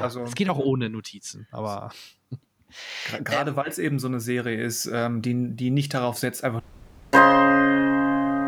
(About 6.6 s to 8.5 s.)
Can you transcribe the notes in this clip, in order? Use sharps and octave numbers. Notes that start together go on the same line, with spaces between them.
C#3 C5 D#5 C6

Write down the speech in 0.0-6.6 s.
Ja, also, es geht auch ohne Notizen, aber. Gerade weil es eben so eine Serie ist, ähm, die, die nicht darauf setzt, einfach